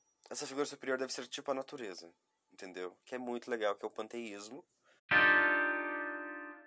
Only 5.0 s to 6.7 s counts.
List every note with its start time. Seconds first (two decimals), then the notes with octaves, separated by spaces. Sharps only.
5.11 D4 D#4 F4 G4 A4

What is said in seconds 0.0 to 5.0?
essa figura superior deve ser tipo a natureza, entendeu? Que é muito legal, que é o panteísmo,